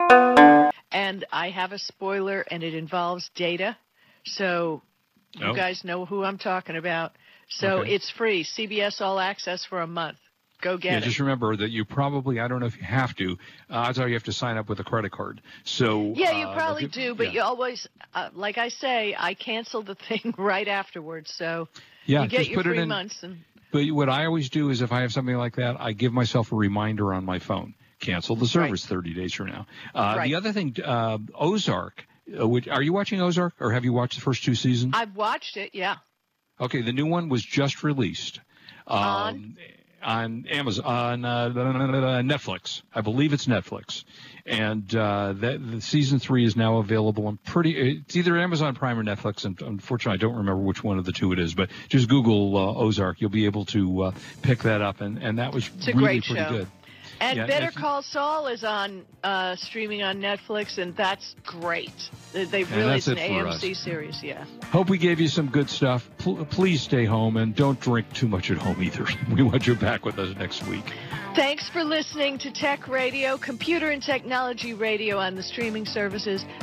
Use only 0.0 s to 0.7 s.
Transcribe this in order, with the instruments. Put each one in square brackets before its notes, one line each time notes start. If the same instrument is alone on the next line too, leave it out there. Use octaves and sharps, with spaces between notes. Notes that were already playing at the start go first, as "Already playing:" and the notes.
Already playing: [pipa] F4
B3
D3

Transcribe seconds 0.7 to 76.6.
and I have a spoiler, and it involves data. So you Oh. guys know who I'm talking about. So Okay. it's free. CBS All Access for a month. Go get Yeah, it. just remember that you probably, I don't know if you have to, uh, odds are you have to sign up with a credit card. So yeah, you uh, probably do, but yeah. you always, uh, like I say, I cancel the thing right afterwards. So yeah, you get just your put it three in. months. And But what I always do is if I have something like that, I give myself a reminder on my phone. Cancel the service 30 days from now. Uh, Right. The other thing, uh, Ozark. Uh, which, are you watching Ozark, or have you watched the first two seasons? I've watched it. Yeah. okay, the new one was just released um, On? On Amazon, on uh, Netflix. I believe it's Netflix, and uh, that the season three is now available. I'm pretty. It's either Amazon Prime or Netflix, and unfortunately, I don't remember which one of the two it is. But just Google uh, Ozark, you'll be able to uh, pick that up, and and that was It's a really great pretty show. good. And Yeah, Better Call Saul is on uh, streaming on Netflix, and that's great. They- They've really it's an AMC us. series, yeah. Hope we gave you some good stuff. Pl- please stay home and don't drink too much at home either. We want you back with us next week. Thanks for listening to Tech Radio, Computer and Technology Radio on the streaming services.